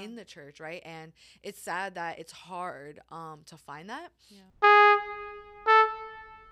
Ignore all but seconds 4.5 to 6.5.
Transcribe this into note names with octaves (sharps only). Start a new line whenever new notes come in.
G#4
A4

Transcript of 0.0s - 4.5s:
in the church, right? And it's sad that it's hard um to find that. Yeah.